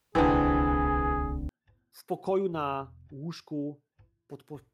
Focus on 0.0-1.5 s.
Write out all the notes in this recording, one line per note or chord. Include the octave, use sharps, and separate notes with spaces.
D1 C2 D3 E3 C4 G#4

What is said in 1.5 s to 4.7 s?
W pokoju na łóżku pod po,